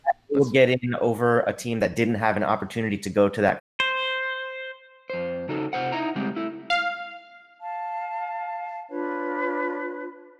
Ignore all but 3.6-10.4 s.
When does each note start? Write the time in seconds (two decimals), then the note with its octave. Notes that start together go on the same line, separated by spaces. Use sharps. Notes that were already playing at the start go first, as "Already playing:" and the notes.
3.80 C5
5.10 F2 C5
5.48 C#3 D#4 F#4 A4
5.73 C3 C5 F#5
5.92 D#4 E4 A#5
6.15 C#3 G3 G#3 C4 G4
6.36 A3 E4
6.70 F5
7.60 F5 A5
8.90 D4 F4 B4 C#5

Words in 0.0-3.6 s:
will get in over a team that didn't have an opportunity to go to that